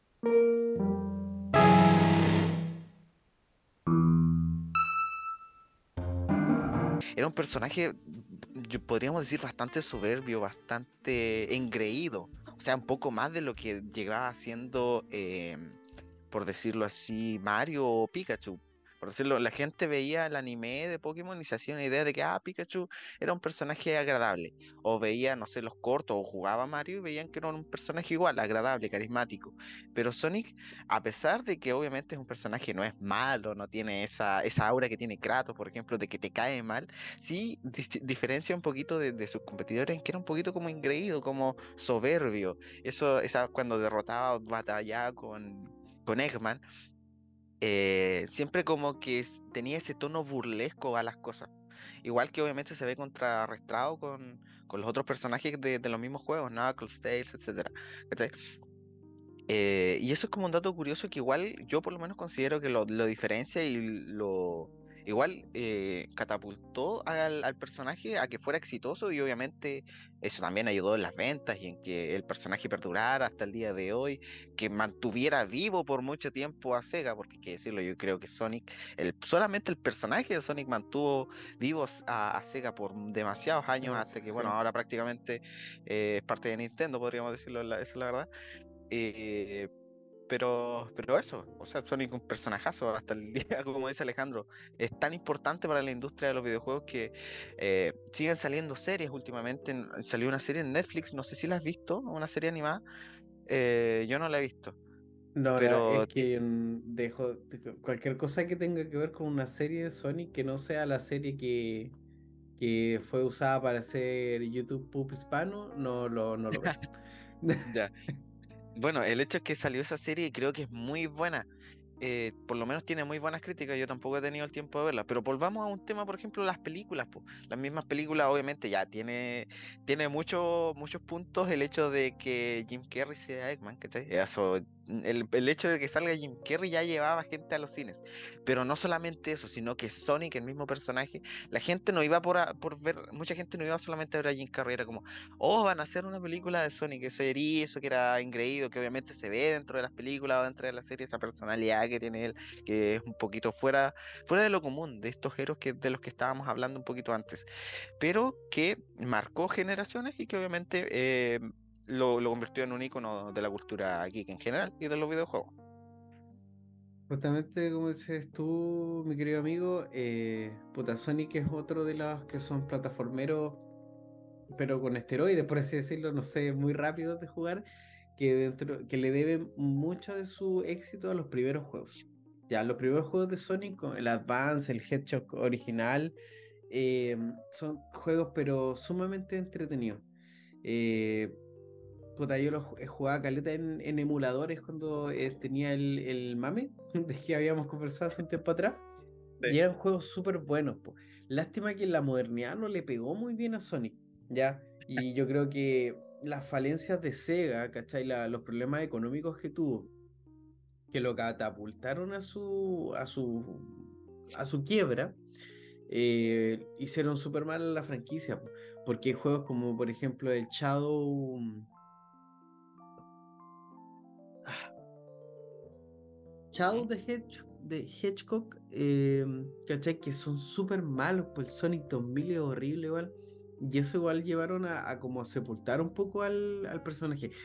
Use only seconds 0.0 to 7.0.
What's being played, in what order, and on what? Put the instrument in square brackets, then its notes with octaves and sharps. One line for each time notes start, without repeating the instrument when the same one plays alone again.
[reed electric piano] A#3 A#4
F2 G3
[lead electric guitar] G2 E3 [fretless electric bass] C#3 F#3 [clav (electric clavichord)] G#4 E5
[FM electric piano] E2
E6
[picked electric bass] F2
D#3 G3 D4
D#3 A#3 C4 C#4
G1 C#2
E2 A#2 D3